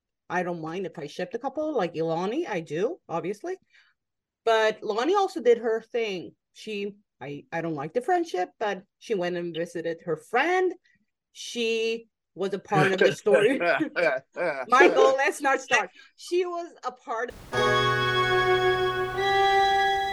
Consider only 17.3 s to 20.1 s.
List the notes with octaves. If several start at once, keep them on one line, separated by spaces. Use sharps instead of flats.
B2 G#3 F#4 C#6 G#6
G4 G#6 B6